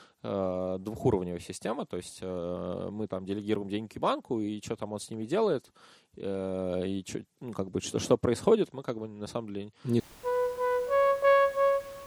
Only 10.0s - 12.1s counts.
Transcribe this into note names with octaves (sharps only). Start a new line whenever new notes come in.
B4
B4
C#5
C#5
C#5